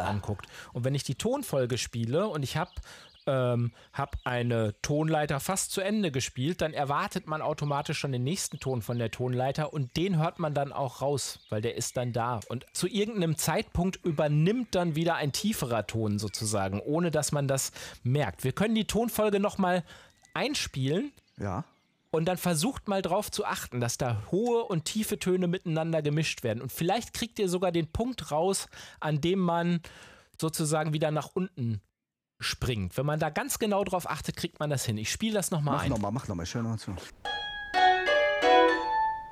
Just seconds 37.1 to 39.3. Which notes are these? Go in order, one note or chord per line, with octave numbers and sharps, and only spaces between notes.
G#5
F#4 G#5
G#4 D5
E4 F#4 B4
A5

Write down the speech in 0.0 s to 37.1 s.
anguckt. Und wenn ich die Tonfolge spiele und ich habe ähm, hab eine Tonleiter fast zu Ende gespielt, dann erwartet man automatisch schon den nächsten Ton von der Tonleiter und den hört man dann auch raus, weil der ist dann da. Und zu irgendeinem Zeitpunkt übernimmt dann wieder ein tieferer Ton sozusagen, ohne dass man das merkt. Wir können die Tonfolge nochmal einspielen. ja. Und dann versucht mal drauf zu achten, dass da hohe und tiefe Töne miteinander gemischt werden. Und vielleicht kriegt ihr sogar den Punkt raus, an dem man sozusagen wieder nach unten springt. Wenn man da ganz genau drauf achtet, kriegt man das hin. Ich spiele das nochmal Mach ein. nochmal, mach nochmal, höre nochmal zu.